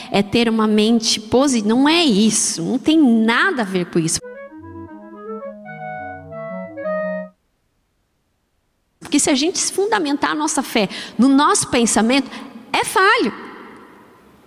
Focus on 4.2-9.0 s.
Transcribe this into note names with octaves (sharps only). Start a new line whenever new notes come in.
G#3 B4
G#3 C#5
D#4
F#2 E4
G#3 E4
D#4
G#3
E4
G#3
G#4
G#3 A4
C#5
G#3
D#3 F#5
G#3 F#5
F#2
D#3
A3 E5
F#3
G#2
C#5
F#3 D#5
F#3